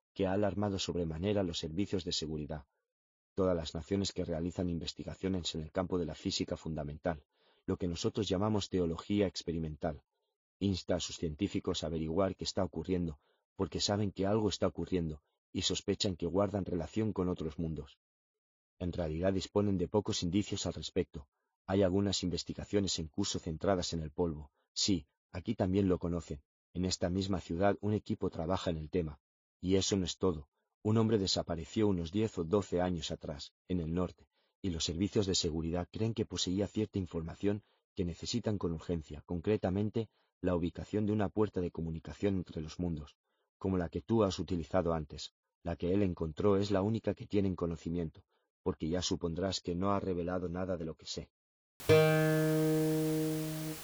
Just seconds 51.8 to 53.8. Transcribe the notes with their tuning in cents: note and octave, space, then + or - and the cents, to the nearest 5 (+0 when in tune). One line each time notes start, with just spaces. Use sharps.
D#3 +10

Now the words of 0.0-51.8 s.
que ha alarmado sobremanera los servicios de seguridad. Todas las naciones que realizan investigaciones en el campo de la física fundamental, lo que nosotros llamamos teología experimental, insta a sus científicos a averiguar qué está ocurriendo, porque saben que algo está ocurriendo y sospechan que guardan relación con otros mundos. En realidad disponen de pocos indicios al respecto. Hay algunas investigaciones en curso centradas en el polvo. Sí, aquí también lo conocen. En esta misma ciudad un equipo trabaja en el tema, y eso no es todo. Un hombre desapareció unos diez o doce años atrás, en el norte, y los servicios de seguridad creen que poseía cierta información que necesitan con urgencia, concretamente la ubicación de una puerta de comunicación entre los mundos, como la que tú has utilizado antes. La que él encontró es la única que tienen conocimiento, porque ya supondrás que no ha revelado nada de lo que sé.